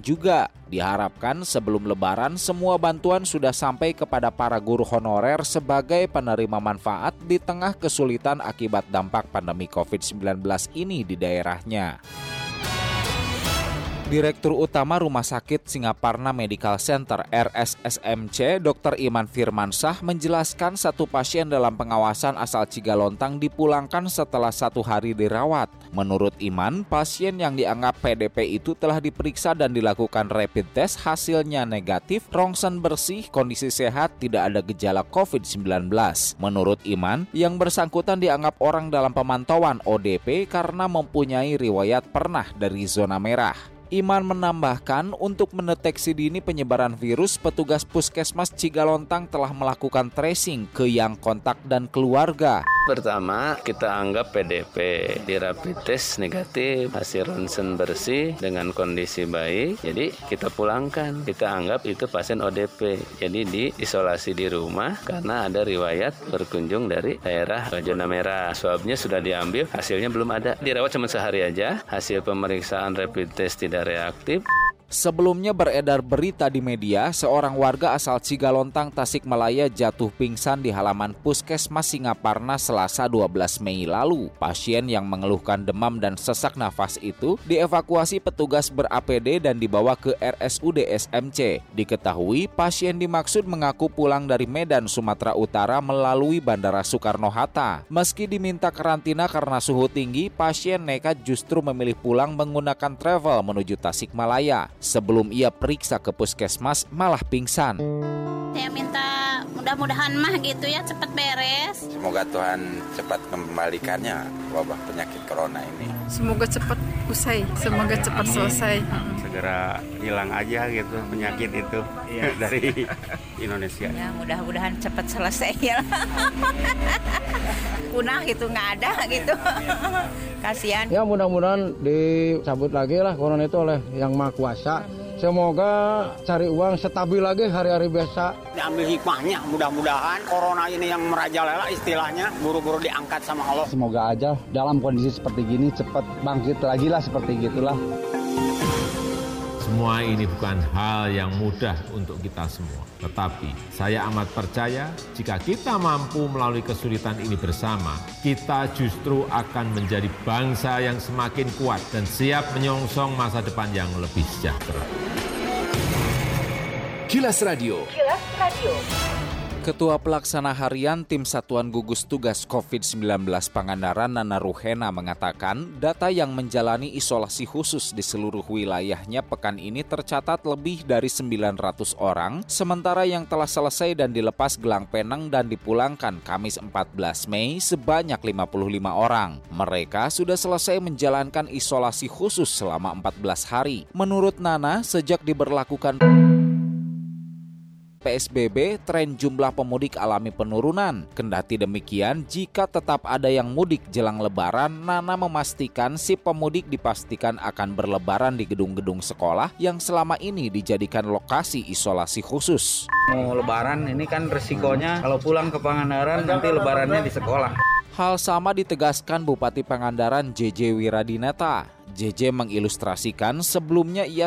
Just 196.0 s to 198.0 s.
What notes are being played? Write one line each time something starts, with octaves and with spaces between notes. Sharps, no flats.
D#3 E3 B3 B4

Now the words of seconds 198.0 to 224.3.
PSBB, tren jumlah pemudik alami penurunan. Kendati demikian, jika tetap ada yang mudik jelang lebaran, Nana memastikan si pemudik dipastikan akan berlebaran di gedung-gedung sekolah yang selama ini dijadikan lokasi isolasi khusus. Mau lebaran ini kan resikonya kalau pulang ke Pangandaran nanti lebarannya di sekolah. Hal sama ditegaskan Bupati Pangandaran JJ Wiradinata. JJ mengilustrasikan sebelumnya ia